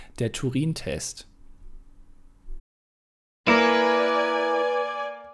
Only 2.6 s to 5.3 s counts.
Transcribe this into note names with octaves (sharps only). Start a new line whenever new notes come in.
A#3 E4 A#4 B4 D5 G#5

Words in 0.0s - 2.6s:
der Turin-Test.